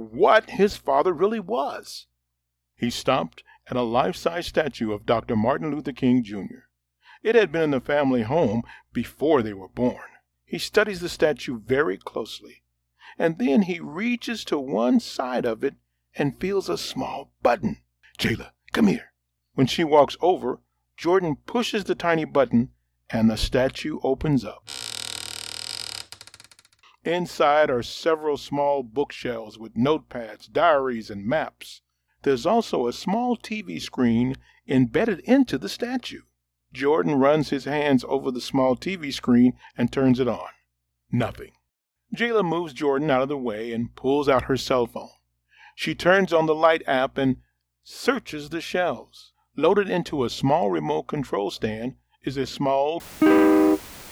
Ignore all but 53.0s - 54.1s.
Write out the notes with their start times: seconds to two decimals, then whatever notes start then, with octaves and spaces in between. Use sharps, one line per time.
53.22 D#4
53.26 G4
53.30 B4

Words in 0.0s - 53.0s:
what his father really was. He stopped at a life size statue of Dr. Martin Luther King Jr. It had been in the family home before they were born. He studies the statue very closely, and then he reaches to one side of it and feels a small button. Jayla, come here. When she walks over, Jordan pushes the tiny button and the statue opens up. Inside are several small bookshelves with notepads, diaries, and maps. There's also a small TV screen embedded into the statue. Jordan runs his hands over the small TV screen and turns it on. Nothing. Jayla moves Jordan out of the way and pulls out her cell phone. She turns on the light app and searches the shelves. Loaded into a small remote control stand is a small